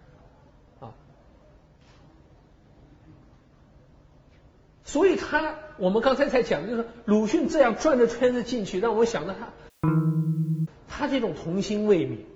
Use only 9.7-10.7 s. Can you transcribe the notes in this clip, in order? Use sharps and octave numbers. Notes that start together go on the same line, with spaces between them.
D#3 E3